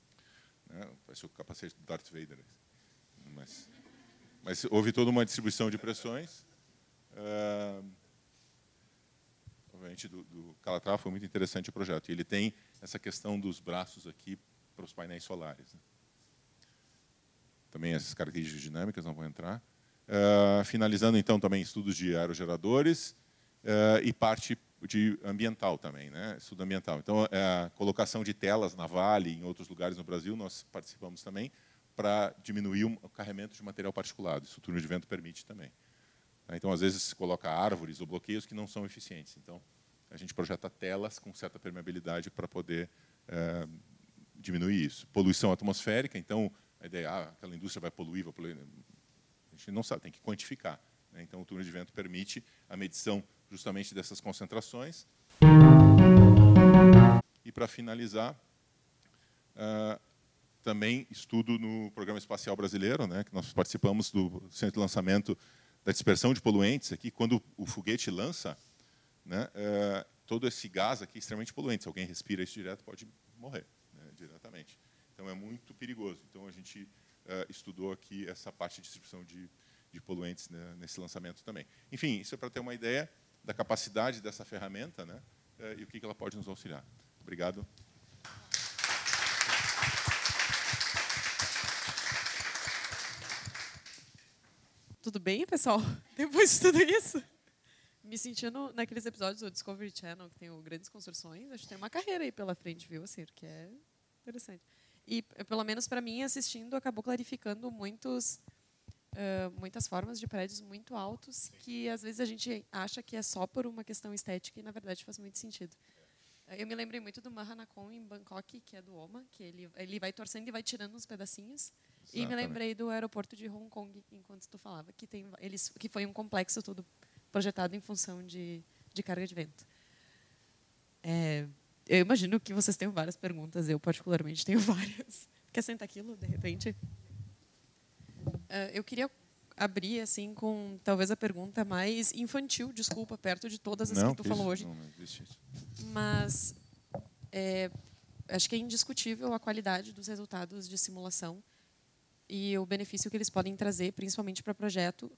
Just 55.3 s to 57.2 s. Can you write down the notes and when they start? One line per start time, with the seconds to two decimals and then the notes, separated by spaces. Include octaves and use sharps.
55.42 D#3
55.61 C3
55.80 G#2
55.98 F#3
56.17 G#2
56.37 G#2
56.56 F#3
56.74 F#3
56.93 A#2